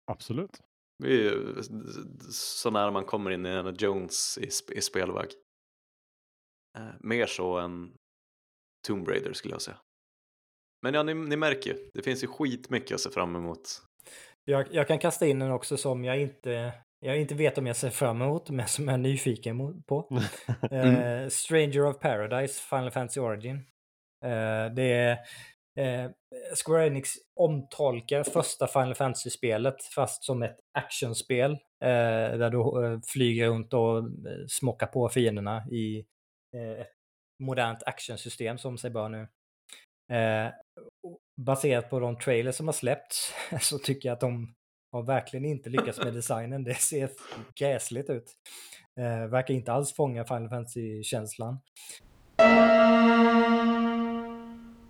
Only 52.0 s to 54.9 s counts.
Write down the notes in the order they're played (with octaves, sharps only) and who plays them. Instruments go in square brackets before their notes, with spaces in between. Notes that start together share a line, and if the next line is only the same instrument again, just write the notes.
[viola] A#3 [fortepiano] E5